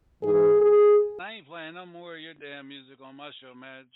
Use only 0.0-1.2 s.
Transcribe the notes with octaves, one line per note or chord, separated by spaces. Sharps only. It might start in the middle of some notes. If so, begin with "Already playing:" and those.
G#2 E3 G#4
G#4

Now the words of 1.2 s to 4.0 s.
I ain't playing no more of your damn music on my show, man.